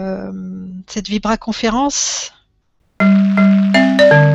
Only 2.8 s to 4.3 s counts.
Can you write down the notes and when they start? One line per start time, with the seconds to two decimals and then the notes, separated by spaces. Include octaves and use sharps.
3.00 G3
3.37 G3
3.74 C4 E5
3.99 D5
4.11 D3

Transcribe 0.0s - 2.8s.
cette vibra-conférence,